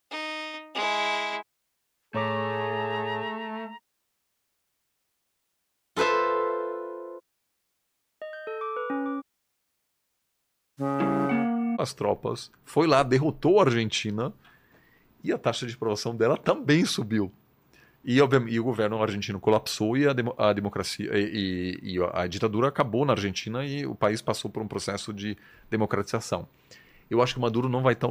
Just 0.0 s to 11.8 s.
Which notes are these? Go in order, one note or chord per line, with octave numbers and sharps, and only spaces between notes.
D#4
G#3 E4
A2 A3 G#4 C#5 A#5 D6
F4 A4 B4 C5 E5
D#5
G6
A4
D6
B4
C#4
D6
C#3
G3 E4
A#3 F#5